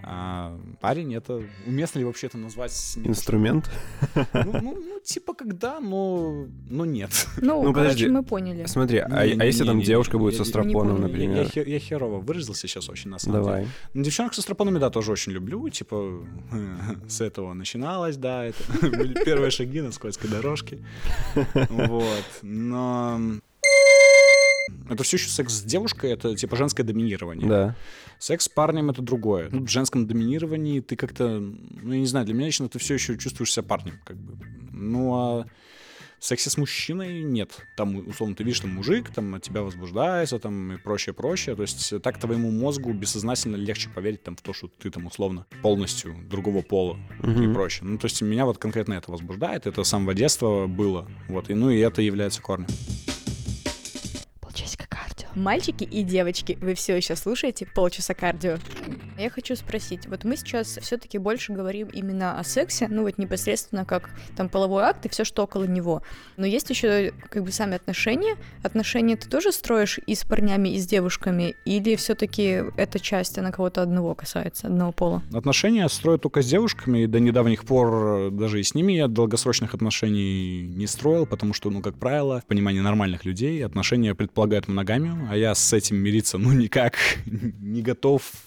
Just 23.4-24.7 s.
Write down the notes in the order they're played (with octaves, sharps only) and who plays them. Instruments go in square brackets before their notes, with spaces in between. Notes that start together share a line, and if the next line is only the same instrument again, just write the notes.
[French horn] C#5 [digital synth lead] C7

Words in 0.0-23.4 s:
А парень это... Уместно ли вообще это назвать... Инструмент? Ну, ну, ну, типа, когда, но ну нет. Ну, Ну, короче, подожди. мы поняли. Смотри, а, а Не-не-не-не-не. если там девушка будет Я- со не стропоном, понял. Я, я например? я херово выразился сейчас очень, на самом Давай. деле. Ну, девчонок со стропонами, да, тоже очень люблю. Типа, с этого начиналось, да, это были первые шаги на скользкой дорожке. Вот. Но